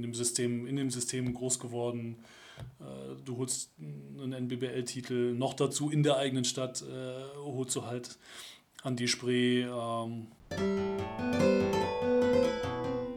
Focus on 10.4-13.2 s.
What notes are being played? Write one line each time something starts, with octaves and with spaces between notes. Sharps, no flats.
D5
G3 E5
A2
A2
B3
D5
G3 C5
A2
A4
A2 B4
B3
A3 B4
C5
E4 B4
B2
C4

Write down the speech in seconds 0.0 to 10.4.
dem System, in dem System groß geworden. Äh, du holst einen NBBL-Titel, noch dazu in der eigenen Stadt äh, holst du halt an die Spree, ähm,